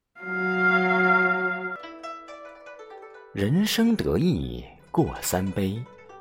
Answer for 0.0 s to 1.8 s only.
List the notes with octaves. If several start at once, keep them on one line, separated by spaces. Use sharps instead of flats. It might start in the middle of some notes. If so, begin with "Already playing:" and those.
F#3 F5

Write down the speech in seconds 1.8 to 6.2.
人生得意过三杯，